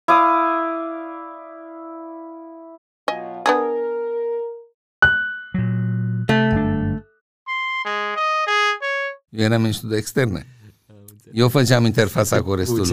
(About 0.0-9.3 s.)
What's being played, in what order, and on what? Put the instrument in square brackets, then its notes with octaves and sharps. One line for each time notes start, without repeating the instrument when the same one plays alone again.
[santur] E4 D5 F5 D#6
[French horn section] B2 F#3 F4 [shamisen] D#5 G#5
[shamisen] B3 D4 G#4 [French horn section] A#4
[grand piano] F#6
[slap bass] A#2 F#3
[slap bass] C3 [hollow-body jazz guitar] A3
[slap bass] G1 F#2 D4
[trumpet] C6
G#3
D#5
G#4
C#5